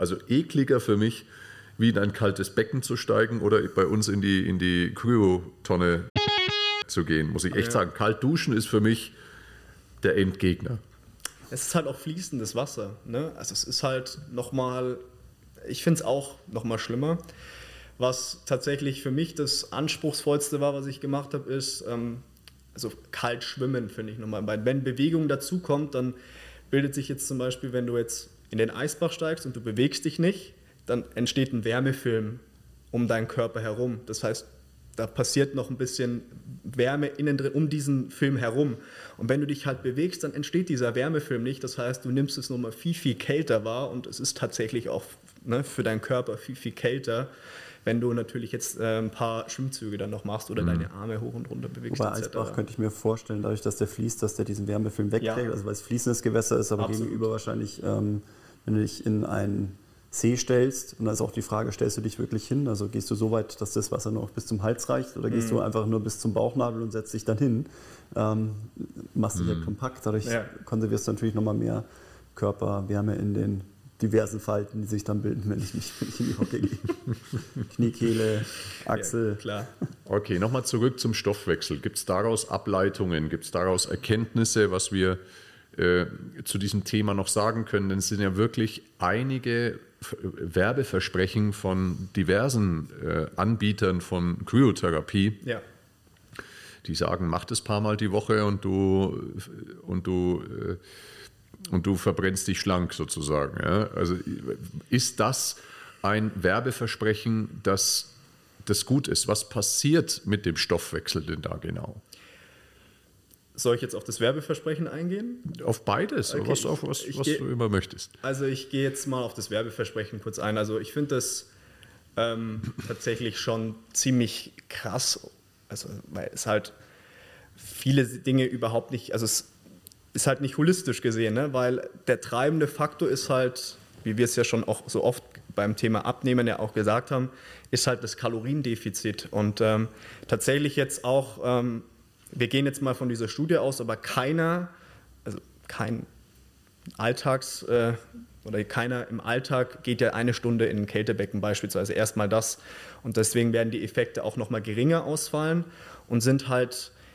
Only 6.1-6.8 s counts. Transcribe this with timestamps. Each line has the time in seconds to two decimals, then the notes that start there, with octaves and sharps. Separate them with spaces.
6.17 G#4
6.28 G#4
6.38 F#4
6.49 G#4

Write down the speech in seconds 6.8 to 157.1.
zu gehen, muss ich echt ja. sagen. Kalt duschen ist für mich der Endgegner. Es ist halt auch fließendes Wasser. Ne? Also es ist halt nochmal, ich finde es auch nochmal schlimmer. Was tatsächlich für mich das Anspruchsvollste war, was ich gemacht habe, ist, ähm, also kalt schwimmen, finde ich nochmal. Wenn Bewegung dazukommt, dann bildet sich jetzt zum Beispiel, wenn du jetzt in den Eisbach steigst und du bewegst dich nicht, dann entsteht ein Wärmefilm um deinen Körper herum. Das heißt, da passiert noch ein bisschen Wärme innen drin um diesen Film herum. Und wenn du dich halt bewegst, dann entsteht dieser Wärmefilm nicht. Das heißt, du nimmst es nochmal viel, viel kälter wahr und es ist tatsächlich auch ne, für deinen Körper viel, viel kälter, wenn du natürlich jetzt äh, ein paar Schwimmzüge dann noch machst oder mhm. deine Arme hoch und runter bewegst. Wobei Eisbach könnte ich mir vorstellen, dadurch, dass der fließt, dass der diesen Wärmefilm wegträgt, ja. also weil es fließendes Gewässer ist, aber Absolut. gegenüber wahrscheinlich, ähm, wenn du dich in ein See stellst, und da ist auch die Frage, stellst du dich wirklich hin? Also gehst du so weit, dass das Wasser noch bis zum Hals reicht oder gehst mhm. du einfach nur bis zum Bauchnabel und setzt dich dann hin? Ähm, machst dich mhm. ja kompakt, dadurch ja. konservierst du natürlich nochmal mehr Körperwärme in den diversen Falten, die sich dann bilden, wenn ich mich wenn ich in die Hocke gehe. Kniekehle, Achsel. Ja, klar. Okay, nochmal zurück zum Stoffwechsel. Gibt es daraus Ableitungen? Gibt es daraus Erkenntnisse, was wir äh, zu diesem Thema noch sagen können? Denn es sind ja wirklich einige Werbeversprechen von diversen äh, Anbietern von Kryotherapie. Ja. Die sagen, mach das paar Mal die Woche und du und du äh, und du verbrennst dich schlank sozusagen. Ja? Also ist das ein Werbeversprechen, das, das gut ist? Was passiert mit dem Stoffwechsel denn da genau? Soll ich jetzt auf das Werbeversprechen eingehen? Auf beides, okay. was, auf was, was geh, du immer möchtest. Also ich gehe jetzt mal auf das Werbeversprechen kurz ein. Also ich finde das ähm, tatsächlich schon ziemlich krass, also weil es halt viele Dinge überhaupt nicht, also es ist halt nicht holistisch gesehen, ne? weil der treibende Faktor ist halt, wie wir es ja schon auch so oft beim Thema Abnehmen ja auch gesagt haben, ist halt das Kaloriendefizit. Und ähm, tatsächlich jetzt auch ähm, wir gehen jetzt mal von dieser Studie aus, aber keiner, also kein Alltags- äh, oder keiner im Alltag geht ja eine Stunde in ein Kältebecken beispielsweise. Erstmal das. Und deswegen werden die Effekte auch nochmal geringer ausfallen und sind halt